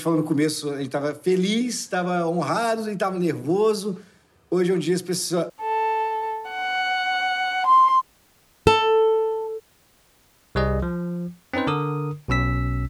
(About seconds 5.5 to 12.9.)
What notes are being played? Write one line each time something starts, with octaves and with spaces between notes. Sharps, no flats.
A4
F#5
C6
A4
C2 G3 G#4 D#5
F3
C4 C#4 D#4 B4 C5
D3 A#4 D#6
B1 B2 C#4 E6 B6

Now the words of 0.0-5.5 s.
falou no começo, a gente tava feliz, tava honrado e tava nervoso. Hoje é um dia especia-